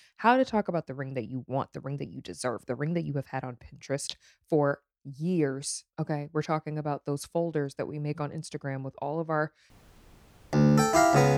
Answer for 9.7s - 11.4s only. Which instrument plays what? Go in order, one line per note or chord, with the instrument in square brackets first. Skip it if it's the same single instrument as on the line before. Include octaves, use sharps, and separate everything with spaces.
[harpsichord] D2
A4 G5
E4 G4 F5 A#5
C#2 C#3 B3 A#5